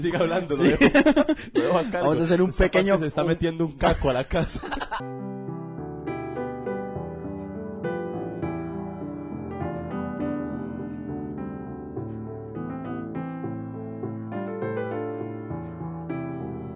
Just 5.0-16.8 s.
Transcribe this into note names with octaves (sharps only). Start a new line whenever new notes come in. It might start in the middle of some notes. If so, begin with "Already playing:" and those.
Already playing: C3 G4 B4
G3
E3
D2
B2 E4 G4
B3 G4 B4
G3 G4 B4
E2
G2
A3
F3 G4 B4
A1
E2 E4 G4
G3
D3
F1
G4
E2 D4 F4
G3 B3 D4
D3 B3 D4
F1
D3
D2
G3 C4
D2
A2
A3
E3 B3
C4
A1 B3
E3 C4
A2
A3
A2
G3 D4 F4
F4 A4
A2 A4 C5
G4 B4
D4 F4 A4
A2
E2
E3
C3 E4 G4
E1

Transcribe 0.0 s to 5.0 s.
Sigue hablando, Sí. lo dejo, lo dejo a. Vamos a hacer un pequeño- que Se está un- metiendo un caco a la casa.